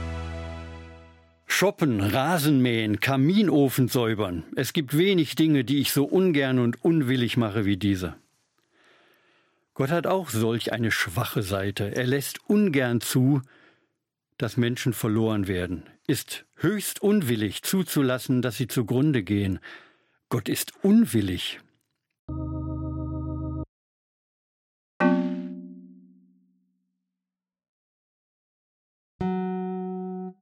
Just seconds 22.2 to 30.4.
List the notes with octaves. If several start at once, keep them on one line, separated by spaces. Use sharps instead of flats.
D#2 C3 D#4
F#3 B3 C4 F4
F#3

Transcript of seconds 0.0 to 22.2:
Shoppen, Rasenmähen, Kaminofen säubern. Es gibt wenig Dinge, die ich so ungern und unwillig mache wie diese. Gott hat auch solch eine schwache Seite. Er lässt ungern zu, dass Menschen verloren werden, ist höchst unwillig zuzulassen, dass sie zugrunde gehen. Gott ist unwillig.